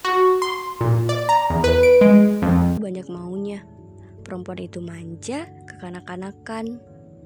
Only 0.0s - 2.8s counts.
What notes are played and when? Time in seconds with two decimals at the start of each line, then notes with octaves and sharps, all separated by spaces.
0.05 F#4
0.42 C6
0.81 A#2
1.09 D5
1.29 A#5
1.50 E2
1.64 B4
1.83 D7
2.01 G#3
2.42 F2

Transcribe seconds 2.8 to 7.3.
banyak maunya. Perempuan itu manja, kekanak-kanakan,